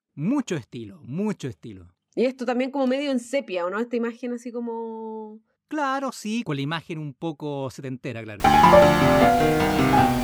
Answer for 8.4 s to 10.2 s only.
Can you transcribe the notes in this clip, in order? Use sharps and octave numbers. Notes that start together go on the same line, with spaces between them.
D2 G5
G#5
F3 B5
D5
D2
C3
B3 F5
D#3
C2
C3
G#5
B2 G5